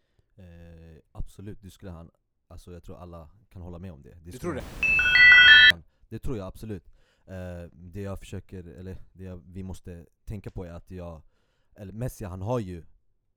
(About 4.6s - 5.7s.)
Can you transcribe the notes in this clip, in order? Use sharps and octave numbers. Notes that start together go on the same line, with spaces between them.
E7
F#6
B6
F#6
A6